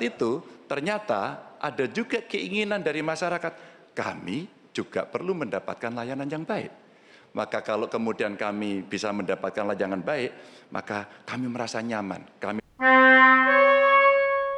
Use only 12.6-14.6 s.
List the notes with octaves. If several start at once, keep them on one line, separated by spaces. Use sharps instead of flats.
C4
C#5